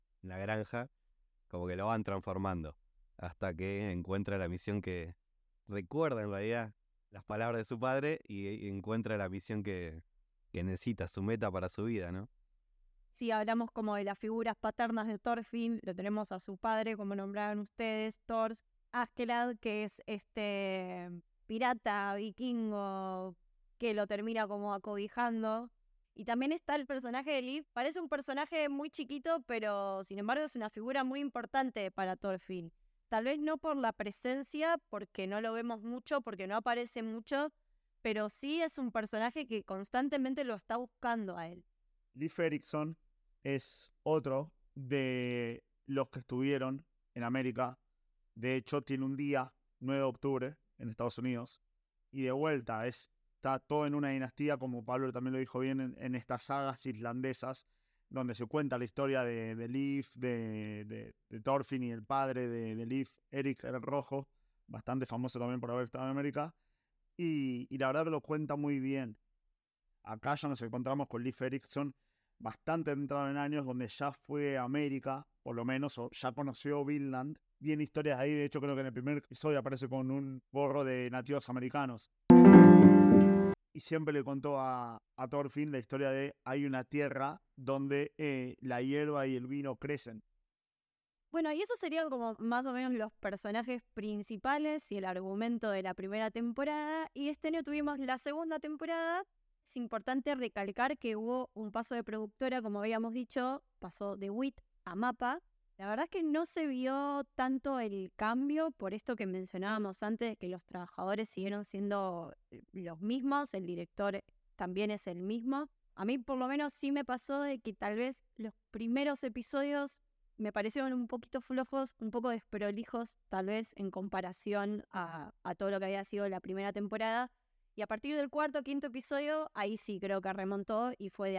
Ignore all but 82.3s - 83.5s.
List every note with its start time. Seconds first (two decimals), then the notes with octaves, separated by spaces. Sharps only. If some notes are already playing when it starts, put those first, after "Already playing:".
Already playing: F3 B3
82.45 G3
82.52 F3 D4
82.82 F3 D4
83.11 G3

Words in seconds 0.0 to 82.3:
en la granja, como que lo van transformando, hasta que encuentra la misión que recuerda en realidad las palabras de su padre y, encuentra la misión que, que necesita, su meta para su vida, ¿no? Si hablamos como de las figuras paternas de Thorfinn, lo tenemos a su padre, como nombraban ustedes, Thor Askelad, que es este pirata vikingo que lo termina como acobijando. Y también está el personaje de Liv. Parece un personaje muy chiquito, pero sin embargo es una figura muy importante para Thorfinn. Tal vez no por la presencia, porque no lo vemos mucho, porque no aparece mucho, pero sí es un personaje que constantemente lo está buscando a él. Leif Erikson es otro de los que estuvieron en América. De hecho, tiene un día, 9 de octubre, en Estados Unidos. Y de vuelta, es, está todo en una dinastía, como Pablo también lo dijo bien, en, estas sagas islandesas, donde se cuenta la historia de, de Leif, de Thorfinn y el padre de, de Leif, Eric el Rojo, bastante famoso también por haber estado en América. Y, y la verdad que lo cuenta muy bien. Acá ya nos encontramos con Leif Erikson, bastante entrado en años, donde ya fue a América, por lo menos, o ya conoció Vinland. Viene historias ahí, de hecho creo que en el primer episodio aparece con un gorro de nativos americanos.